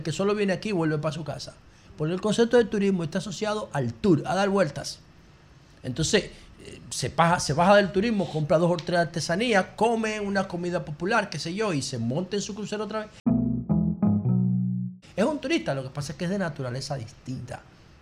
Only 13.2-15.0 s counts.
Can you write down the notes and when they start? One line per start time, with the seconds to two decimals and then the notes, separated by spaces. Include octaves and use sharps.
13.26 B1 F3 A3 B3
13.69 D#2 E3 F3 G#3
14.02 G#2 F3 G#3
14.25 B2 F#3